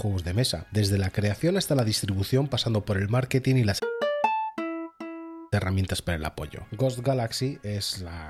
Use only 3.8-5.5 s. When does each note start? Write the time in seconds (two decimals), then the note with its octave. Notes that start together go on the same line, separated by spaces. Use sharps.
3.82 A#4
4.01 D5
4.24 A5
4.58 E4
5.00 E4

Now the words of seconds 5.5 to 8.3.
herramientas para el apoyo. Ghost Galaxy es